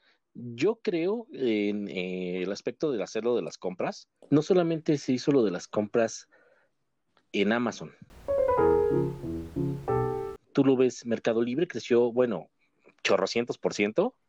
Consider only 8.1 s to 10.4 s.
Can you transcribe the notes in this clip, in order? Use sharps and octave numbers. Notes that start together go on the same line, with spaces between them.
C#5
C5
B4
E2 G#4 A#4
C#3 F3
E2
C#3 F3
B1 G4 A4